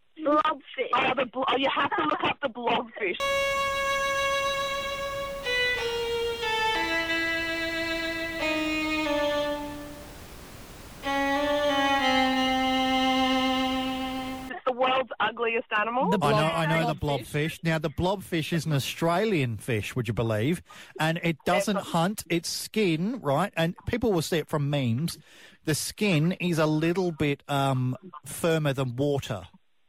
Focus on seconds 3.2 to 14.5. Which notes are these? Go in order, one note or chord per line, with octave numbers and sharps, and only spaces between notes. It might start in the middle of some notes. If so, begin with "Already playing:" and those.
Already playing: C#5
B4
A#4
A4
E4
E4
D#4
D4
C#4
D4
C#4
C4
C4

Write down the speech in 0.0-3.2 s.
blobfish. Oh, the bl- oh, you have to look up the blobfish.